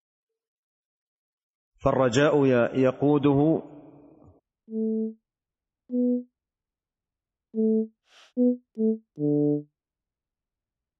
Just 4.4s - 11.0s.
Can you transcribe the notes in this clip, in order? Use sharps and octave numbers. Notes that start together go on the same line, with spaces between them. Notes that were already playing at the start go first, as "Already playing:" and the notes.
A3
B3
A3
B3
A3
D3